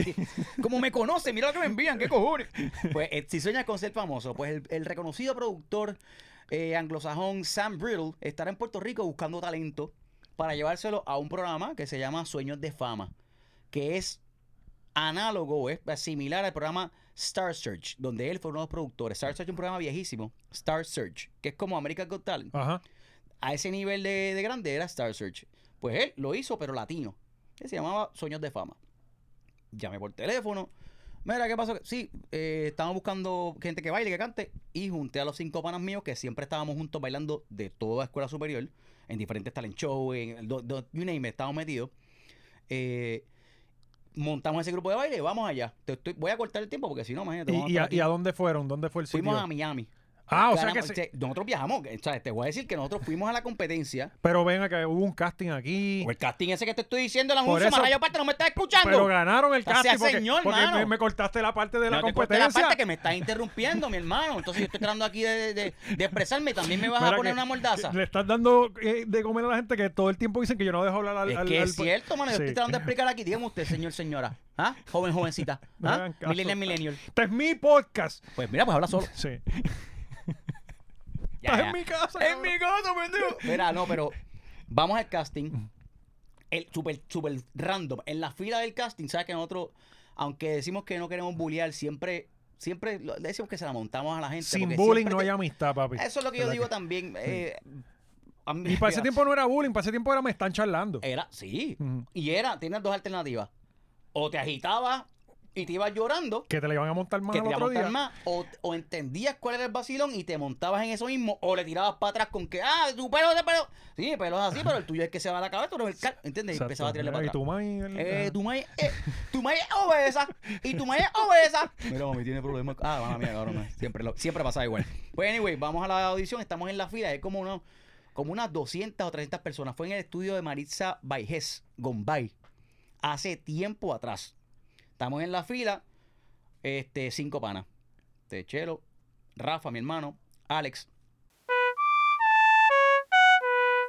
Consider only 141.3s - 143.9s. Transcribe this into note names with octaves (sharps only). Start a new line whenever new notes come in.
B4
D6
A5
C#5
F#5
B4